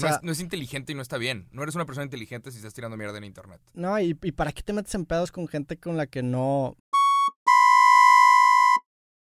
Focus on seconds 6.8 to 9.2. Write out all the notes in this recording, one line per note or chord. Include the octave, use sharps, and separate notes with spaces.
C#6
B5 C6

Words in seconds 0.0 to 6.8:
No, sea, es, no es inteligente y no está bien. No eres una persona inteligente si estás tirando mierda en internet. no, y, y para qué te metes en pedos con gente con la que no,